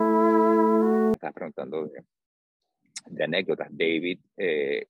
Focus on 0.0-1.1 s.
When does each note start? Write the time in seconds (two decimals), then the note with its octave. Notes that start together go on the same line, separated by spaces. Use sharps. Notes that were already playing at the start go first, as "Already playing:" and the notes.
Already playing: A3 E4
0.82 F#4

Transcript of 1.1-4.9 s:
estabas preguntando de, anécdotas. David eh,